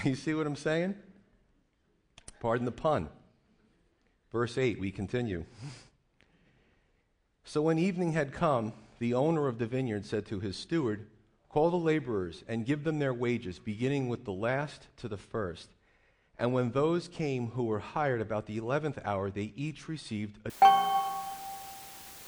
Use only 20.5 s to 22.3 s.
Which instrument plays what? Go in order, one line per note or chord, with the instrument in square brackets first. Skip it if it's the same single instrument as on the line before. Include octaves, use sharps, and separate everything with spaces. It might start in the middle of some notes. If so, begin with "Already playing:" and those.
[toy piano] G5 C#6